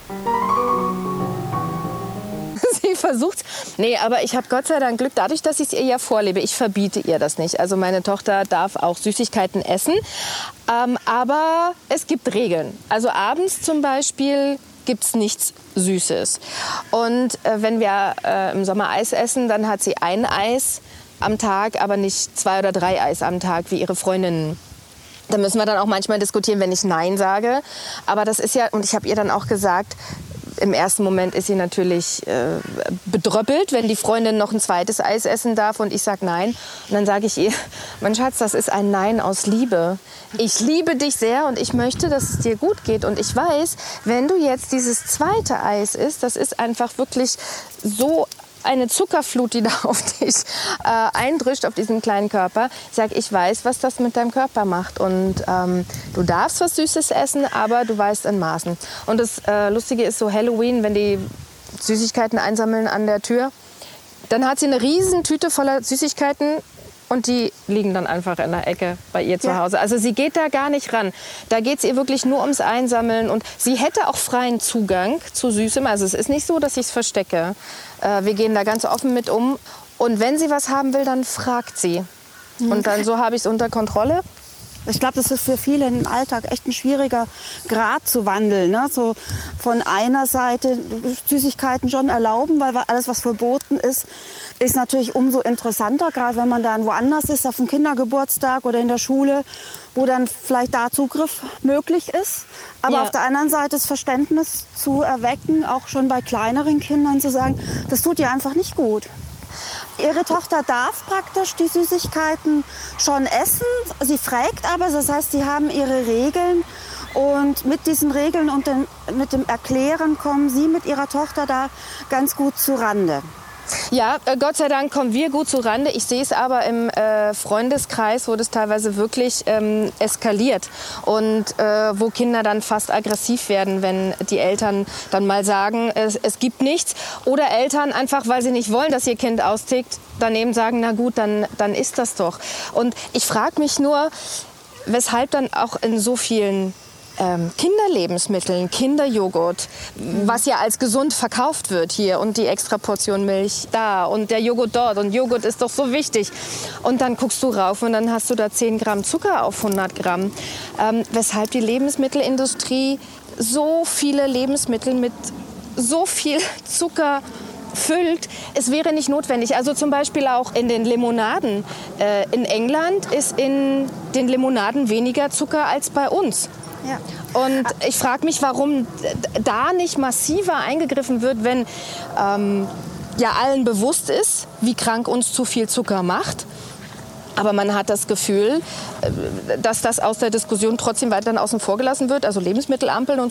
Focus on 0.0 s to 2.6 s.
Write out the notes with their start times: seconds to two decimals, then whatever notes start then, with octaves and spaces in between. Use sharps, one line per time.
0.10 G3
0.25 A#3 A#5
0.34 B5
0.41 G3 C6
0.49 C#6
0.56 B3 D6
0.68 C#6
0.73 F#3
0.78 C#6
0.88 F#3
1.05 C#3
1.20 A#1
1.36 F3
1.52 E2 C#6
1.68 G3
1.84 A#1
2.01 G3
2.16 G#3
2.32 D#3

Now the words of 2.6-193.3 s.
Sie versucht Nee, aber ich habe Gott sei Dank Glück, dadurch, dass ich es ihr ja vorlebe. Ich verbiete ihr das nicht. Also meine Tochter darf auch Süßigkeiten essen. Ähm, aber es gibt Regeln. Also abends zum Beispiel gibt es nichts Süßes. Und äh, wenn wir äh, im Sommer Eis essen, dann hat sie ein Eis am Tag, aber nicht zwei oder drei Eis am Tag wie ihre Freundinnen. Da müssen wir dann auch manchmal diskutieren, wenn ich Nein sage. Aber das ist ja, und ich habe ihr dann auch gesagt, im ersten Moment ist sie natürlich äh, bedröppelt, wenn die Freundin noch ein zweites Eis essen darf und ich sage nein. Und dann sage ich ihr, mein Schatz, das ist ein Nein aus Liebe. Ich liebe dich sehr und ich möchte, dass es dir gut geht. Und ich weiß, wenn du jetzt dieses zweite Eis isst, das ist einfach wirklich so eine Zuckerflut, die da auf dich äh, eindrischt, auf diesen kleinen Körper. Sage, ich weiß, was das mit deinem Körper macht. Und ähm, du darfst was Süßes essen, aber du weißt in Maßen. Und das äh, Lustige ist so Halloween, wenn die Süßigkeiten einsammeln an der Tür. Dann hat sie eine riesen Tüte voller Süßigkeiten und die liegen dann einfach in der Ecke bei ihr zu ja. Hause. Also sie geht da gar nicht ran. Da geht es ihr wirklich nur ums Einsammeln und sie hätte auch freien Zugang zu Süßem. Also es ist nicht so, dass ich es verstecke. Äh, wir gehen da ganz offen mit um. Und wenn sie was haben will, dann fragt sie. Mhm. Und dann so habe ich es unter Kontrolle. Ich glaube, das ist für viele im Alltag echt ein schwieriger Grad zu wandeln. Ne? So von einer Seite Süßigkeiten schon erlauben, weil alles, was verboten ist, ist natürlich umso interessanter, gerade wenn man dann woanders ist, auf dem Kindergeburtstag oder in der Schule, wo dann vielleicht da Zugriff möglich ist. Aber ja. auf der anderen Seite das Verständnis zu erwecken, auch schon bei kleineren Kindern zu sagen, das tut dir einfach nicht gut. Ihre Tochter darf praktisch die Süßigkeiten schon essen. Sie fragt aber, das heißt, sie haben ihre Regeln. Und mit diesen Regeln und dem, mit dem Erklären kommen Sie mit Ihrer Tochter da ganz gut zu Rande. Ja, äh, Gott sei Dank kommen wir gut zu Rande. Ich sehe es aber im äh, Freundeskreis, wo das teilweise wirklich ähm, eskaliert und äh, wo Kinder dann fast aggressiv werden, wenn die Eltern dann mal sagen, es, es gibt nichts. Oder Eltern einfach, weil sie nicht wollen, dass ihr Kind austickt, daneben sagen, na gut, dann, dann ist das doch. Und ich frage mich nur, weshalb dann auch in so vielen ähm, Kinderlebensmitteln, Kinderjoghurt, was ja als gesund verkauft wird hier und die extra Portion Milch da und der Joghurt dort und Joghurt ist doch so wichtig. Und dann guckst du rauf und dann hast du da 10 Gramm Zucker auf 100 Gramm. Ähm, weshalb die Lebensmittelindustrie so viele Lebensmittel mit so viel Zucker füllt. Es wäre nicht notwendig. Also zum Beispiel auch in den Limonaden. Äh, in England ist in den Limonaden weniger Zucker als bei uns. Ja. Und ich frage mich, warum da nicht massiver eingegriffen wird, wenn ähm, ja allen bewusst ist, wie krank uns zu viel Zucker macht. Aber man hat das Gefühl, äh, dass das aus der Diskussion trotzdem weiter außen vor gelassen wird, also Lebensmittelampeln und